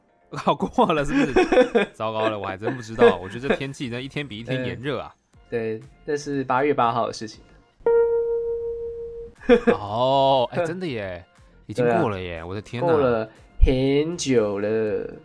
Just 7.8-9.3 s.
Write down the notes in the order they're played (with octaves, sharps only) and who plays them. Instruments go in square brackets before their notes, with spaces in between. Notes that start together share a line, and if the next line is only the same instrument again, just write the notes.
[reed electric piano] A#4